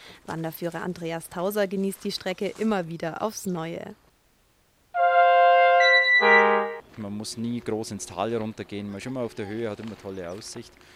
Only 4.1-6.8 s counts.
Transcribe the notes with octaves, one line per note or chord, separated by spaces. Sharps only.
C5 F5
B6
G#3 G4 A#4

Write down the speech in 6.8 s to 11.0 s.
Man muss nie groß ins Tal runtergehen. Man ist immer auf der Höhe, hat immer tolle Aussicht.